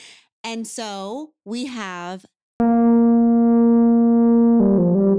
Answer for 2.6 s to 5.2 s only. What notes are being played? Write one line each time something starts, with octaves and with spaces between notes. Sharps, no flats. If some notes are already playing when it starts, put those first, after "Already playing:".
Already playing: A#3
G3
F3
G3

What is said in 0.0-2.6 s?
And so we have